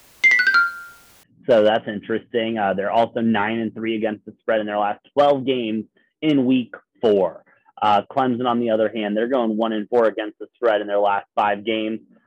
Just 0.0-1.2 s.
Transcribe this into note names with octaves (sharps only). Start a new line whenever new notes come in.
C7
B6
F#6
G6
F6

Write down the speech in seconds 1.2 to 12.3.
So that's interesting. Uh, they're also nine and three against the spread in their last 12 games in week four. Uh, Clemson, on the other hand, they're going one and four against the spread in their last five games.